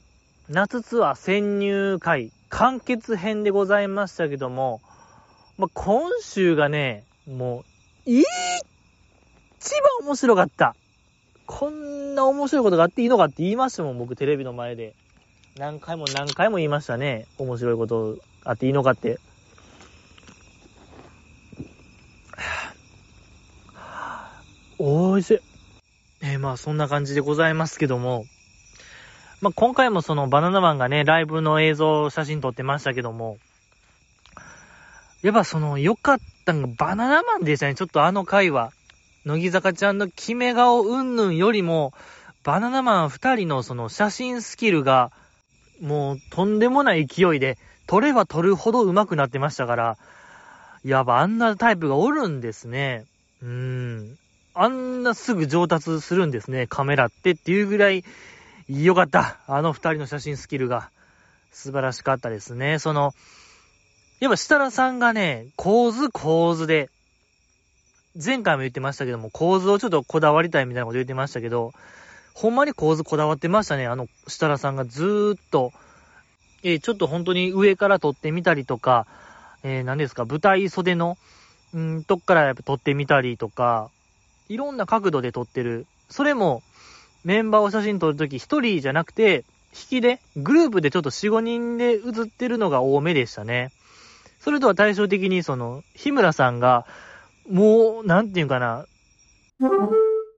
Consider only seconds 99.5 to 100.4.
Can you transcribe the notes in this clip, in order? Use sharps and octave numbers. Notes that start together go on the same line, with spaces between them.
C4
G4
G#3
A4